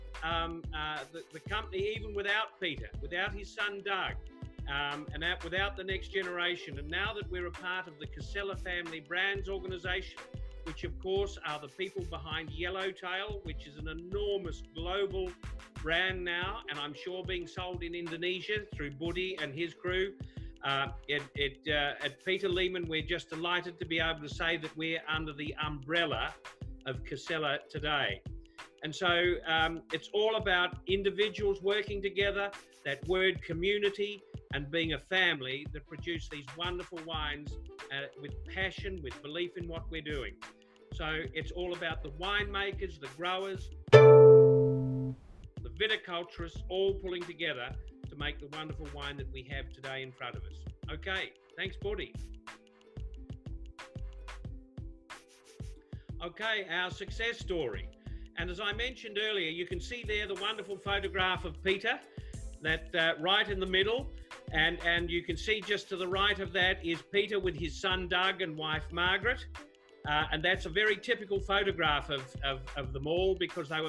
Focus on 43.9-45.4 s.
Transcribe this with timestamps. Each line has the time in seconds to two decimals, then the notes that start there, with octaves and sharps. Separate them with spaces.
43.93 C3 A4 D5